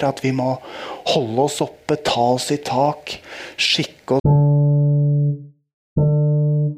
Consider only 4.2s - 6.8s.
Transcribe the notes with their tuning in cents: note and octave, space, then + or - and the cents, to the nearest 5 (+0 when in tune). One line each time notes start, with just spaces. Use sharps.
D3 -20
D3 +25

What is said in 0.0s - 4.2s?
at vi må holde oss oppe, ta oss i tak, skikke